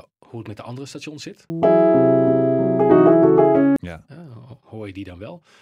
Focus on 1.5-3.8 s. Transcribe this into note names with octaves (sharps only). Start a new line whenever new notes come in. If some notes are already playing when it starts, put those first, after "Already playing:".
Already playing: E3
F#3 E4 G#4
C3
C3
F#3
G#4
E3 D#4 F#4
E4 G#4
C#3 F#4 A4
E4 G#4
C#3 C#4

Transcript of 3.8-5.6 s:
Ja. hoor je die dan wel?